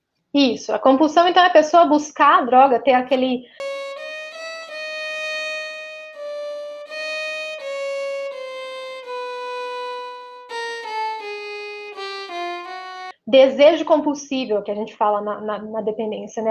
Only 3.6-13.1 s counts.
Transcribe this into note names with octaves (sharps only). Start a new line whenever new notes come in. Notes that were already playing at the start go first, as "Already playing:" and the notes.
Already playing: C#5
D#5
E5
D#5
D5
D#5
C#5
C5
B4
A#4
A4
G#4
G4
F4
F#4